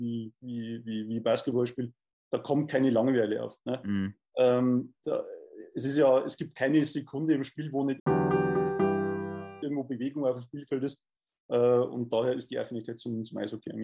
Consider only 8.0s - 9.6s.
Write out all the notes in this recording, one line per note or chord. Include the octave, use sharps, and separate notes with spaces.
E2 D3 F#3 G4
G4
G4
G2 E3 G4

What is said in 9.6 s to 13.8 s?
irgendwo Bewegung auf dem Spielfeld ist. Äh, und daher ist die Affinität zum, zum Eishockey